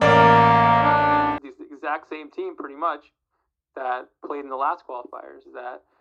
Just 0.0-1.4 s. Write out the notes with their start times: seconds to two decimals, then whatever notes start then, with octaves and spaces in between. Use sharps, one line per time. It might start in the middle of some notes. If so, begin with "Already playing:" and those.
0.01 A1 A#3 A#4 D5
0.83 D4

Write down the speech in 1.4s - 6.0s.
is the exact same team, pretty much, that played in the last qualifiers, that